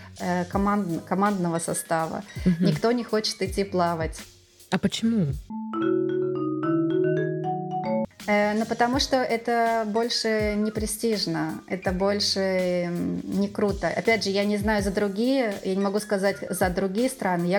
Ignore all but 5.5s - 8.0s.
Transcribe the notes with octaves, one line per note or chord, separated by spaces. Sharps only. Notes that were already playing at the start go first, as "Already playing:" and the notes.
Already playing: A3
E4
C#3 F#4
F#4
C#3
D#4
D#3 E4
F#4
D#3
G#4
F#3 F#5
F#5
A3 C#5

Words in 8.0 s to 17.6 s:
Э, ну, потому что это больше не престижно, это больше не круто. Опять же, я не знаю за другие, я не могу сказать за другие страны, я